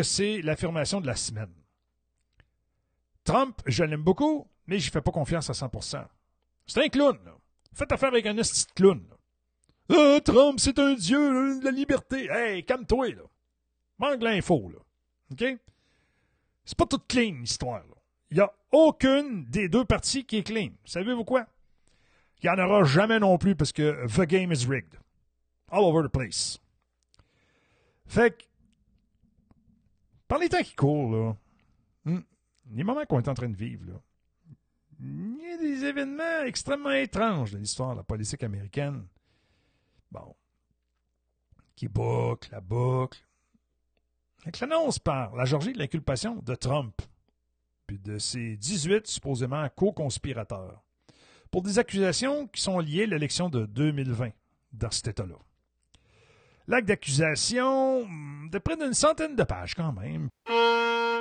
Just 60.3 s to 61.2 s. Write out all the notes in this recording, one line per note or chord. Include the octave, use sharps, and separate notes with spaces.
A#3 A#4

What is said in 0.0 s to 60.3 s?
c'est l'affirmation de la semaine. Trump, je l'aime beaucoup, mais je fais pas confiance à 100%. C'est un clown, là. Faites affaire avec un petit clown, Ah, Trump, c'est un dieu de la liberté. Hey, calme-toi, là. Manque l'info, là. OK? C'est pas toute clean, l'histoire, là. Il n'y a aucune des deux parties qui est clean. Savez-vous quoi? Il n'y en aura jamais non plus parce que the game is rigged. All over the place. Fait que, par les temps qui courent, là, hmm, les moments qu'on est en train de vivre, là, il y a des événements extrêmement étranges de l'histoire de la politique américaine. Bon. Qui boucle, la boucle. Avec l'annonce par la Georgie de l'inculpation de Trump puis de ses 18 supposément co-conspirateurs, pour des accusations qui sont liées à l'élection de 2020 dans cet État-là. L'acte d'accusation, de près d'une centaine de pages quand même,